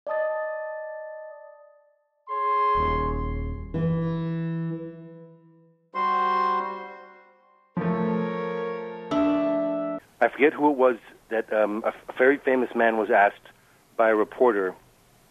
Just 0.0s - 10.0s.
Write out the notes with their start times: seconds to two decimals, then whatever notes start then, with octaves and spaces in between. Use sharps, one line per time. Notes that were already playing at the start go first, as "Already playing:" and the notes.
0.07 D5 D#5 A5 D#6 A6
2.29 G#4 C#5 C6
2.75 D#1
3.74 E3
5.94 G3 F#4 C5 C6
7.77 F3 A3 A#4 C#5
9.11 D4 E5